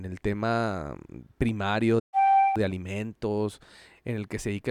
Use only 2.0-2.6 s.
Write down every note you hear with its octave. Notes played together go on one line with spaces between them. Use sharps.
G5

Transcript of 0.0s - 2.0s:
el tema primario